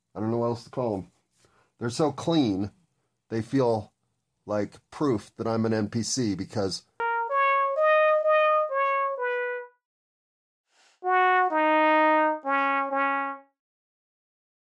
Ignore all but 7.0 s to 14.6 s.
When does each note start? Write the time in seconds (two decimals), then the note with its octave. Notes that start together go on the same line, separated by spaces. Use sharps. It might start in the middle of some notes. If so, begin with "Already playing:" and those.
Already playing: A#4
7.30 C#5
7.76 D#5
8.23 D#5
8.71 C#5
9.17 B4
11.04 F#4
11.51 D#4
12.45 C#4
12.91 C#4